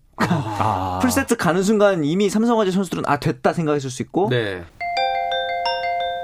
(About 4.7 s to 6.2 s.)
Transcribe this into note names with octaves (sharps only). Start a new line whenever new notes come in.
F5
C5 G5
F5
C5
F5
C5 A#5
F5
C5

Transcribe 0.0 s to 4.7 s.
아. 풀세트 가는 순간 이미 삼성화재 선수들은 아 됐다 생각했을 수 있고 네.